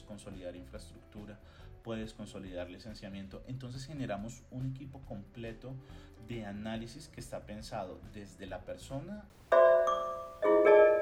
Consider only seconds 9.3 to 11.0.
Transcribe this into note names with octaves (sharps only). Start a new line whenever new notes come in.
F#4 C5 D5 E5 B5 D6
D6
E4 F4 G#4 C5 D#5
G#4 A#4 D5 D#5 A5